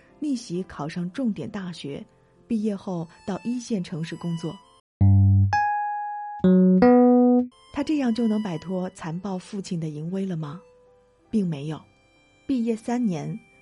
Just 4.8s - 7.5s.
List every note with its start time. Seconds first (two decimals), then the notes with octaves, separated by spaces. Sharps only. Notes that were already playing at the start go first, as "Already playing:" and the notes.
5.01 G2
5.53 G#5
6.44 F#3
6.82 B3